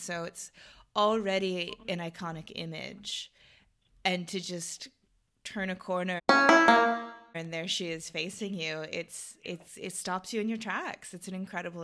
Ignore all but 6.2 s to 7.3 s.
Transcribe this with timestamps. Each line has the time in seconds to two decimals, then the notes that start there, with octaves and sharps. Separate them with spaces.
6.29 C#4
6.49 E4
6.68 A#3